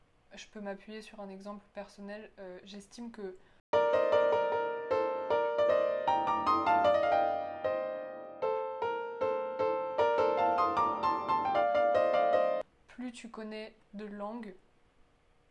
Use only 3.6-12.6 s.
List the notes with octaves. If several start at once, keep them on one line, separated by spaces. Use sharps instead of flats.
A#4 D5
C5 D#5
A#4 D5
A#4
A#4
A4 C5
A#4 D5
D5
C5 D#5
G5 A#5
A#5 D6
C6 D#6
F5 A5
D5
D#5
F5
D#5 G5
C5 D#5
A4 C5
A#4
A4 C5
A4 C5
A#4 D5
A4 C5
F5 A5
C6 D#6
A#5 D6
A5 C6
A5 C6
G5
D5 F5
D5 F5
C5 D#5
D5 F5
C5 D#5